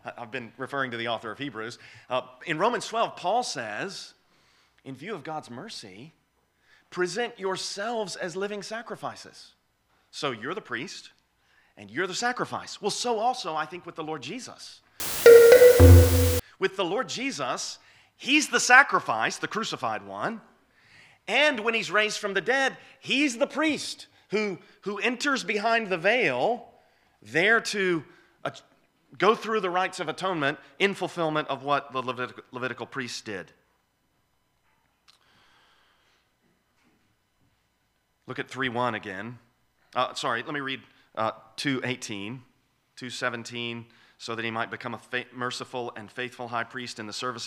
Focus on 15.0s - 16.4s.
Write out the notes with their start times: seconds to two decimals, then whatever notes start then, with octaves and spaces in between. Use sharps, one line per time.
15.26 A#4
15.52 B4
15.80 F2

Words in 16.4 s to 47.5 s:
With the Lord Jesus, He's the sacrifice, the crucified one. And when He's raised from the dead, He's the priest who, who enters behind the veil there to uh, go through the rites of atonement in fulfillment of what the Levitical, Levitical priests did. Look at 3 1 again. Uh, sorry, let me read uh, 218. 217 so that he might become a fa- merciful and faithful high priest in the service